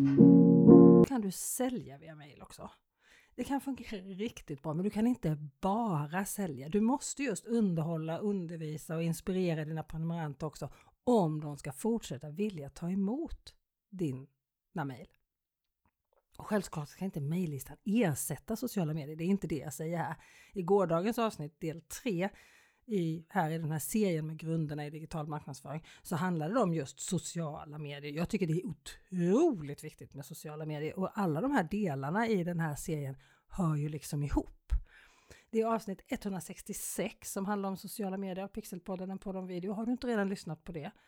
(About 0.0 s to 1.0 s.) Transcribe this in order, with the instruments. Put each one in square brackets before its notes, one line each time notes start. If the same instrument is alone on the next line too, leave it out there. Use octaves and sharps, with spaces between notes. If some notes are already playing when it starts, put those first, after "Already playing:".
Already playing: [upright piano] C#3
F3 A#3 C#4 F4
C#3
F3 A#3 C#4 F4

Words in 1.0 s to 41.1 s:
kan du sälja via mail också. Det kan fungera riktigt bra, men du kan inte bara sälja. Du måste just underhålla, undervisa och inspirera dina prenumeranter också om de ska fortsätta vilja ta emot dina mejl. Och självklart ska inte mejllistan ersätta sociala medier, det är inte det jag säger här. I gårdagens avsnitt, del 3, i, här i den här serien med grunderna i digital marknadsföring, så handlade det om just sociala medier. Jag tycker det är otroligt viktigt med sociala medier och alla de här delarna i den här serien hör ju liksom ihop. Det är avsnitt 166 som handlar om sociala medier, Pixelpodden, en podd om video. Har du inte redan lyssnat på det,